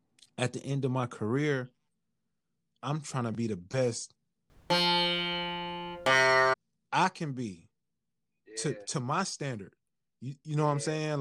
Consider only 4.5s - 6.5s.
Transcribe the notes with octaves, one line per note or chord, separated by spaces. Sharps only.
F3
C3